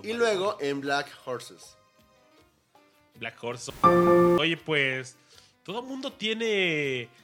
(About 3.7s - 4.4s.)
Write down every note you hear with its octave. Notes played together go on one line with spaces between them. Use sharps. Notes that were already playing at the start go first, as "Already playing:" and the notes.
F3 D6
F3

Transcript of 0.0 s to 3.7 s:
Y luego en Black Horses. Black Horse.